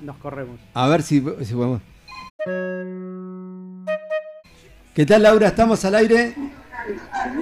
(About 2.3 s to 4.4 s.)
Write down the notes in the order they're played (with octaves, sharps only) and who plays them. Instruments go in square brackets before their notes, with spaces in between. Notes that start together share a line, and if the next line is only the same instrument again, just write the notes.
[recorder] D#5
[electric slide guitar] F#3 [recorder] C#5
[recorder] D#5
D#5